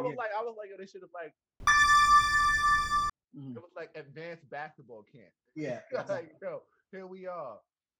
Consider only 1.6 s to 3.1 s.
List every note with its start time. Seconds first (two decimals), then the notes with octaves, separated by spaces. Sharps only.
1.67 D6 A6